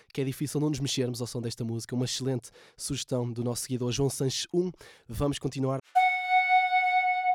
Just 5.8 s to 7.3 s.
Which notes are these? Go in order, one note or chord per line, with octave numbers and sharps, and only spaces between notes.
F#5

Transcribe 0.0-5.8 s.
que é difícil não nos mexermos ao som desta música. Uma excelente sugestão do nosso seguidor João Sanches 1. Vamos continuar,